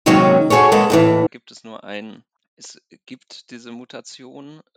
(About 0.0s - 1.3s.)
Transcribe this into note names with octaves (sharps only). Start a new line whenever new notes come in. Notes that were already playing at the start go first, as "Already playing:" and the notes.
C3 D#3 F#3 G#3 A#3 C#4
F#4 G#4 A4 C#5
G#3 A#3 B3 A4
D#2 A2 E3